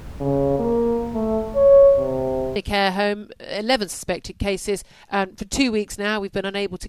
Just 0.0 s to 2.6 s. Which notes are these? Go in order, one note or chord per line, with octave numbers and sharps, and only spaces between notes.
C#3
A#3
A3
C#5
C3